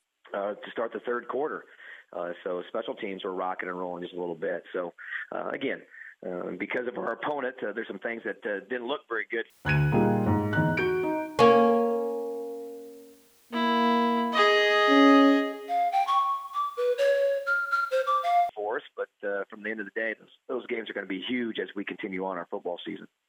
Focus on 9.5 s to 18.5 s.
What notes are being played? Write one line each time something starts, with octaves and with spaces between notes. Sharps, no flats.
D2 F#6 G#6 D#7
A#2 G3 D#4 F4 G#4
G#2
E2 D#4 F#6
F#4 G6 D7
D#4
A#3 C#4
A#3 E4
G#4 D#5
C#4
F5
G5
C#6
D6
B4
C#5
F6
F6
C5
D6
F5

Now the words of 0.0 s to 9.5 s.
uh, to start the third quarter. Uh, so special teams were rocking and rolling just a little bit. So uh, again, uh, because of our opponent, uh, there's some things that uh, didn't look very good